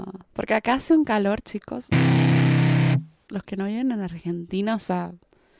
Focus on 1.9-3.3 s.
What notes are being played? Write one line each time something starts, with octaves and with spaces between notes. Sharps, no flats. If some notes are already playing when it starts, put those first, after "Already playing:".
C3 E3